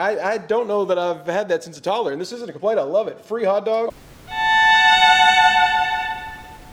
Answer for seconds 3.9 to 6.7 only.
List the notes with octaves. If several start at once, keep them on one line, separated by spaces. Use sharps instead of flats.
F#5 A5